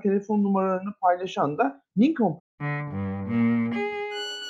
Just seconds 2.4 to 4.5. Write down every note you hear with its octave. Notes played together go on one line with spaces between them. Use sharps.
D3
G2
A#2
G#4
F#6